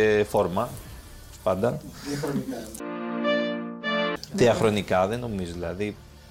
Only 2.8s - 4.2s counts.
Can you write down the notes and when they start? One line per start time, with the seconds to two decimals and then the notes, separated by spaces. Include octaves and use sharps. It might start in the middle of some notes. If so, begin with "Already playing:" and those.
Already playing: F3 A#3 D4
3.24 D5
3.84 F3 A3 D4 D5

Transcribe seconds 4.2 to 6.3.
Διαχρονικά δεν νομίζω. Δηλαδή